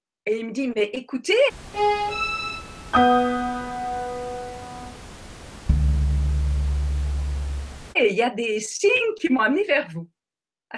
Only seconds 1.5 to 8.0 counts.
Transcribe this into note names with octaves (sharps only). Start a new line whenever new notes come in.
G#4
E6
B3 D#6 G6
C#2 D3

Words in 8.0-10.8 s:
il y a des signes qui m'ont amené vers vous. À